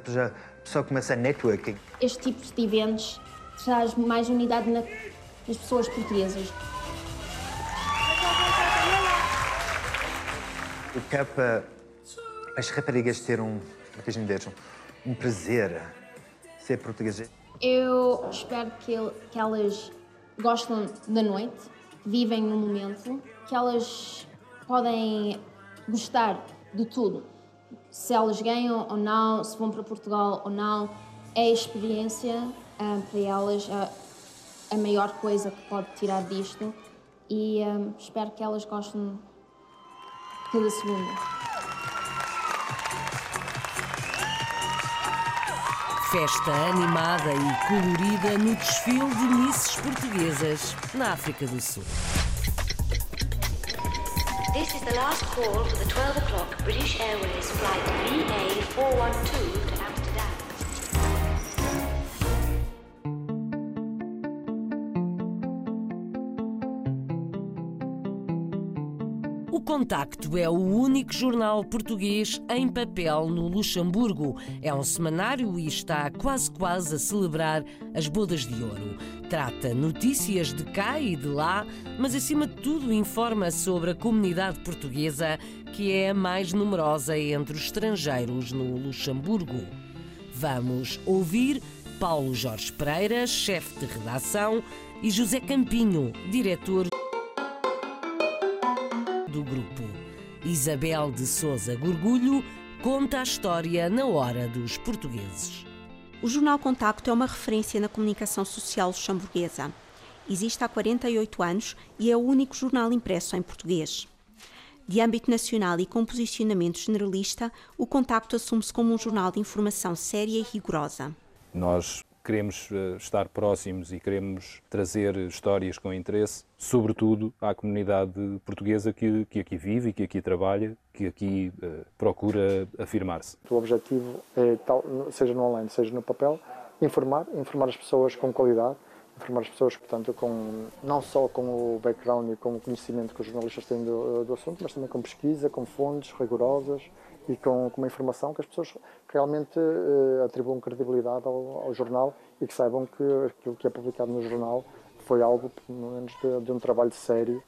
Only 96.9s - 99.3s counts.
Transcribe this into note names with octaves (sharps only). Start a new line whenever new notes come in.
C5
A#4
C#4
C5
C#4
E4
D#5
G4
B3
C5
A#3
F#4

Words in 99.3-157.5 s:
do grupo. Isabel de Souza Gorgulho conta a história na hora dos portugueses. O Jornal Contacto é uma referência na comunicação social luxemburguesa. Existe há 48 anos e é o único jornal impresso em português. De âmbito nacional e com posicionamento generalista, o Contacto assume-se como um jornal de informação séria e rigorosa. Nós queremos eh, estar próximos e queremos trazer histórias com interesse, sobretudo à comunidade portuguesa que, que aqui vive e que aqui trabalha, que aqui uh, procura afirmar-se. O objetivo é, tal, seja no online, seja no papel, informar, informar as pessoas com qualidade, informar as pessoas, portanto, com, não só com o background e com o conhecimento que os jornalistas têm do, do assunto, mas também com pesquisa, com fontes rigorosas e com, com uma informação que as pessoas realmente uh, atribuam credibilidade ao, ao, jornal e que saibam que aquilo que é publicado no jornal foi algo, pelo menos, de, de um trabalho sério